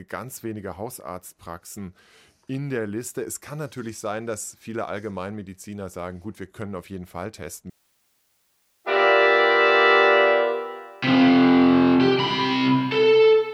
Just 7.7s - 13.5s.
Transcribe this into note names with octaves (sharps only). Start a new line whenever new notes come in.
B3 F4 G4 A#4 D5 E5
C3 F3
G4
C3 B5
A4